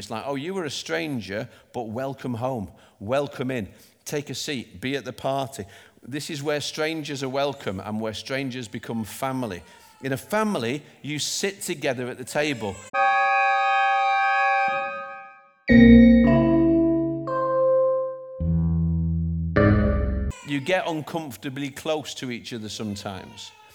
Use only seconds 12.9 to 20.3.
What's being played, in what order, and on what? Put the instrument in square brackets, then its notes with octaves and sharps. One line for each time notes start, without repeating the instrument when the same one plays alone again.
[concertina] C#5 G5 D#6
[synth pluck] B1 A#3 C4 A#6 C#7
C#3 E4
C5
[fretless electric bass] E2
[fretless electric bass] F1 C2 [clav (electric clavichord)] G#2 D5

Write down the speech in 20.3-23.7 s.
You get uncomfortably close to each other sometimes.